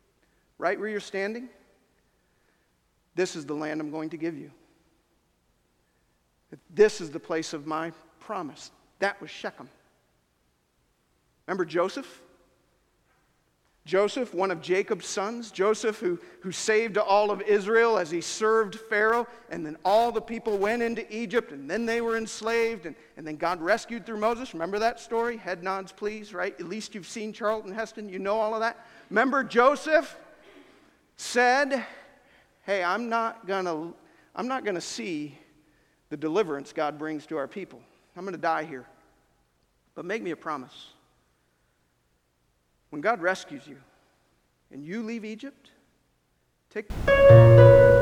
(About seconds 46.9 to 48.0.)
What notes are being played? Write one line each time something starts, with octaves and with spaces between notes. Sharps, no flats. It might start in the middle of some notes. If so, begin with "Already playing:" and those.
C#5
A#2
B4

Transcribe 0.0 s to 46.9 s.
right where you're standing, this is the land I'm going to give you. This is the place of my promise. That was Shechem. Remember Joseph? Joseph, one of Jacob's sons, Joseph, who, who saved all of Israel as he served Pharaoh, and then all the people went into Egypt, and then they were enslaved, and, and then God rescued through Moses. Remember that story? Head nods, please, right? At least you've seen Charlton Heston, you know all of that. Remember Joseph said, Hey, I'm not gonna, I'm not gonna see the deliverance God brings to our people. I'm going to die here. But make me a promise. When God rescues you and you leave Egypt, take